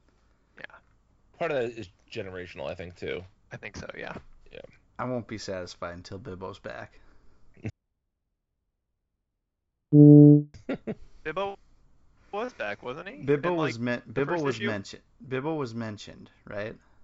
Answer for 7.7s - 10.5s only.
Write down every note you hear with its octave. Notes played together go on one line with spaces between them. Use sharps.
D3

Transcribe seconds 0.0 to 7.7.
Yeah, Part of that is generational, I think too. I think so. Yeah. Yeah. I won't be satisfied until Bibbo's back.